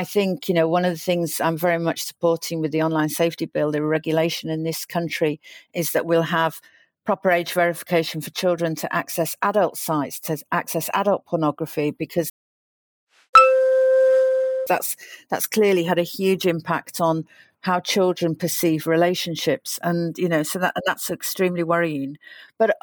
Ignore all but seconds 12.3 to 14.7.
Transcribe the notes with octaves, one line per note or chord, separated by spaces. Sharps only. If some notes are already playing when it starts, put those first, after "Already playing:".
C5 E6 E7